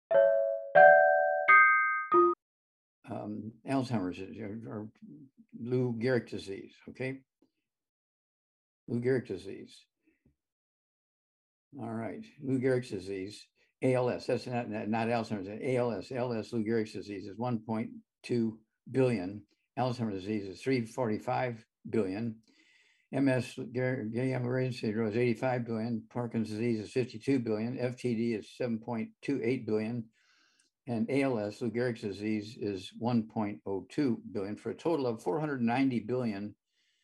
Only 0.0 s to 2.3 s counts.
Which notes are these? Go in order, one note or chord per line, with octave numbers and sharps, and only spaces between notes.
C#5 E5
D5 E5 F#5 G6
D#6 G6 C7 C#7
F4 D#6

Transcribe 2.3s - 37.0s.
um, Alzheimer's or, or Lou Gehrig disease, okay? Lou Gehrig disease. All right, Lou Gehrig's disease. ALS, that's not, not Alzheimer's, ALS, ALS, Lou disease is 1.2 billion. Alzheimer's disease is 345 billion. MS, Guillain-Barré syndrome is 85 billion. Parkinson's disease is 52 billion. FTD is 7.28 billion. And ALS, Lou Gehrig's disease, is 1.02 billion for a total of 490 billion,